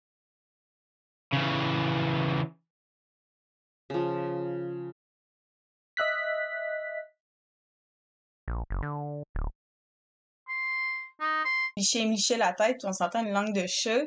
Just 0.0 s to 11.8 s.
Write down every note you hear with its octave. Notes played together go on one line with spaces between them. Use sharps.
C#3 E3
C#3 F3
D#5 E5 F#6 B6
A#1
F#1
D3
D1
C6
D#4
C6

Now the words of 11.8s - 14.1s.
lichait, il me lichait la tête, puis on s'entend une langue de chat.